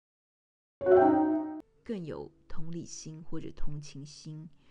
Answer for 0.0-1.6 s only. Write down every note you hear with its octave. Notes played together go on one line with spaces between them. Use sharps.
C#5
F#4
E5
G5
D#4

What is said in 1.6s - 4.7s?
更有同理心或者同情心。